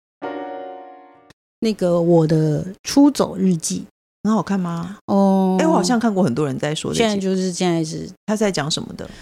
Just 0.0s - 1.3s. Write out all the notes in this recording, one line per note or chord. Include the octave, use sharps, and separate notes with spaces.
C#4 D4 F4 F#4 A#4